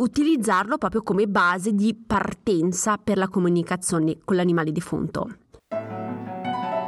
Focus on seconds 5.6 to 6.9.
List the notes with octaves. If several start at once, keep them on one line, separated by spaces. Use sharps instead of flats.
A2 E5
F#3
B2
F#3
B2 F#5
B5
F#3 A5
E5